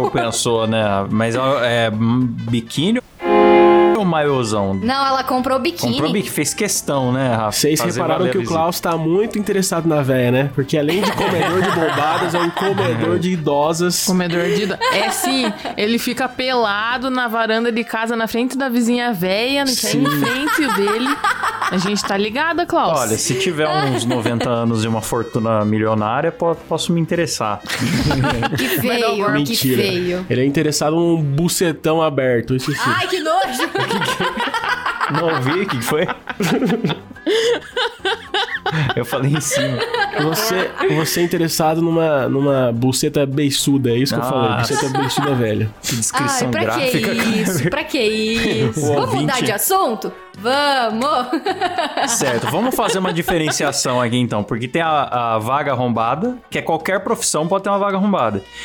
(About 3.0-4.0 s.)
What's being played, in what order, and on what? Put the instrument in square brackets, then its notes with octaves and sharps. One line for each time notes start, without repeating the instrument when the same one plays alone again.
[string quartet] G#3 C4 F4 G#4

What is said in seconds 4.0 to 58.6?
ou maiôzão? Não, ela comprou biquíni. Comprou biquíni, fez questão, né, Rafa? Vocês repararam que o. Klaus tá muito interessado na véia, né? Porque além de comedor de bombadas, é um comedor de idosas. Comedor de ido- É sim, ele fica pelado na varanda de casa, na frente da vizinha véia, que é em frente dele. A gente tá ligada, Klaus. Olha, se tiver uns 90 anos e uma fortuna milionária, po- posso me interessar. Que feio, que Mentira. feio. Ele é interessado num bucetão aberto, isso sim. Ai, que nojo! Não ouvi? O que foi? Eu falei em cima. Você, você é interessado numa, numa buceta beiçuda, é isso que eu falei. Nossa. Buceta beiçuda velha. Que descrição Ai, pra que gráfica. isso? Pra que isso? O Vamos ouvinte- mudar de assunto? Vamos! Certo, vamos fazer uma diferenciação aqui então, porque tem a, a vaga arrombada, que é qualquer profissão pode ter uma vaga arrombada.